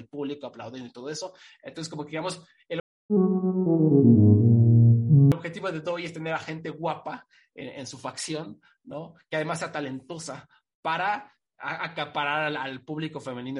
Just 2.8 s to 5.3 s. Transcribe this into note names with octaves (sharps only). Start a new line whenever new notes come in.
G#3
F#3
F#3
F#3
F#3
E3
D#3
C#3
A#2
G#2
A#2
D#3
C#3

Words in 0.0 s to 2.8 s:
el público aplaudiendo y todo eso. Entonces, como que digamos, el